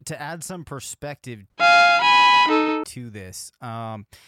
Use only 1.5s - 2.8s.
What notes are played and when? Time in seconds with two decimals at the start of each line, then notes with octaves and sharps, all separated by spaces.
1.60 F5 G#5
2.01 G#5 B5
2.48 D#4 A4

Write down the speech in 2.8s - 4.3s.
to this, um,